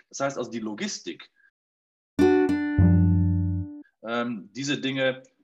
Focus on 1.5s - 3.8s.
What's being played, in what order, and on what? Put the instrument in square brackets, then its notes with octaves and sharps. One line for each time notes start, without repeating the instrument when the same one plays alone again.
[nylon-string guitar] D4 F#4
D4
[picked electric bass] F#2 F3 G3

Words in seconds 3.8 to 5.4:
ähm, diese Dinge